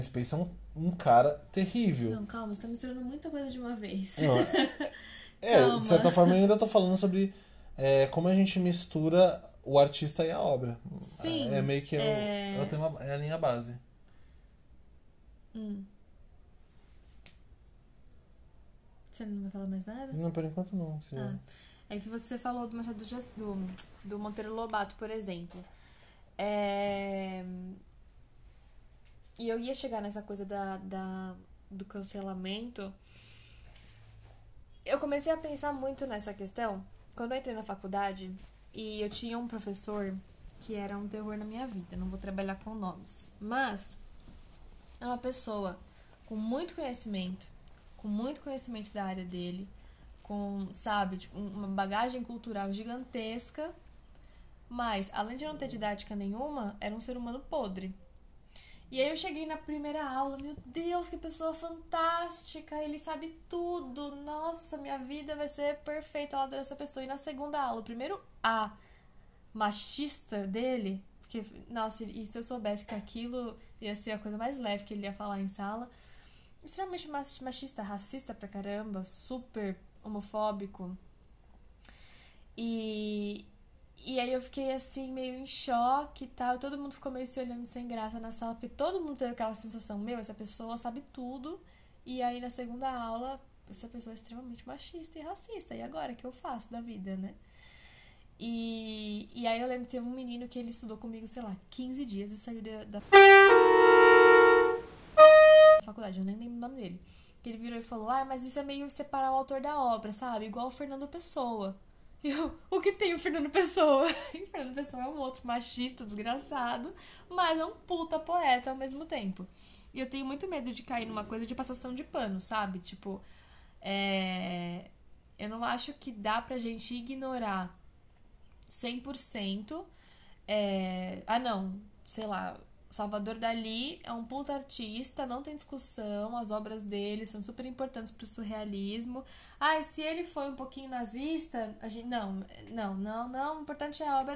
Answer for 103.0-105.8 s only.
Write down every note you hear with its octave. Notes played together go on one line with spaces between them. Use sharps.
G4
E4 F#4 A4 A#4
D#5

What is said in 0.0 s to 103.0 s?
Spacey é um, um cara terrível. Não, calma, você tá misturando muita coisa de uma vez. Não, é, Calma. de certa forma eu ainda tô falando sobre é, como a gente mistura o artista e a obra. Sim, É, meio que é, o- é- é é a linha base. Hum. Você não vai falar mais nada? Não, por enquanto não. Ah, é que você falou do Machado de do, do Monteiro Lobato, por exemplo. É... E eu ia chegar nessa coisa da, da, do cancelamento. Eu comecei a pensar muito nessa questão quando eu entrei na faculdade e eu tinha um professor que era um terror na minha vida. Não vou trabalhar com nomes. Mas é uma pessoa com muito conhecimento, com muito conhecimento da área dele, com, sabe, tipo, um- uma bagagem cultural gigantesca, mas além de não ter didática nenhuma, era um ser humano podre. E aí eu cheguei na primeira aula, meu Deus, que pessoa fantástica, ele sabe tudo, nossa, minha vida vai ser perfeita lado dessa pessoa. E na segunda aula, o primeiro A machista dele, porque, nossa, e se eu soubesse que aquilo ia ser a coisa mais leve que ele ia falar em sala, extremamente mach- machista, racista pra caramba, super homofóbico. E, e aí eu fiquei assim, meio em choque e tal. Todo mundo ficou meio se olhando sem graça na sala, porque todo mundo teve aquela sensação, meu, essa pessoa sabe tudo. E aí na segunda aula, essa pessoa é extremamente machista e racista. E agora, o que eu faço da vida, né? E, e aí eu lembro que teve um menino que ele estudou comigo, sei lá, 15 dias e saiu da, da